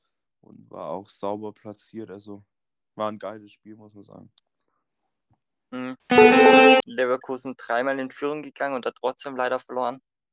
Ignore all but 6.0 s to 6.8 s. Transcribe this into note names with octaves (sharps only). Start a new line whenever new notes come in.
B3
A4
C4
A4
C4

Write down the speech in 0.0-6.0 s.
und war auch sauber platziert. Also War ein geiles Spiel, muss man sagen. Mhm.